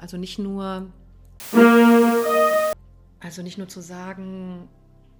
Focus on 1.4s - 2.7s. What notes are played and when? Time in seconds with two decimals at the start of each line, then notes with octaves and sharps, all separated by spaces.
1.55 A#3
2.23 D#5